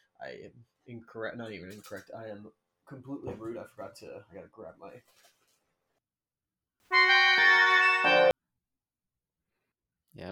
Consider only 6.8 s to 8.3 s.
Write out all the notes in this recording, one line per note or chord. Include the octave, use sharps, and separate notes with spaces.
F#4 C6
G5
A#4 A6
E7
D3 F3 G5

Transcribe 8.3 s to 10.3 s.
Yeah,